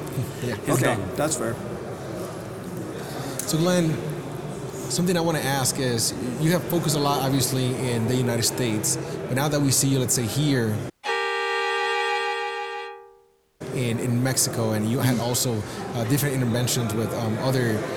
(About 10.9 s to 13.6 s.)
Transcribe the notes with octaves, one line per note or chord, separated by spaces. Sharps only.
G4 A#4 G#5